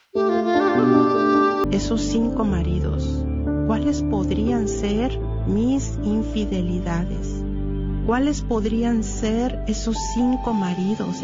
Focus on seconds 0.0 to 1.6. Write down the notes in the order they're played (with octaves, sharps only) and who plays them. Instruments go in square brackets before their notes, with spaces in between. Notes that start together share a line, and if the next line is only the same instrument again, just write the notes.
[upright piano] A3 [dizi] G4
[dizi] F4
[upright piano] A3
[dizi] F4
[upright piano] D4
[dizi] G4
F4
[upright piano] B2 [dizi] A4
[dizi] G4
[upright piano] D4
A3
D4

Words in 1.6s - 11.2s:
Esos cinco maridos. ¿Cuáles podrían ser mis infidelidades? ¿Cuáles podrían ser esos cinco maridos?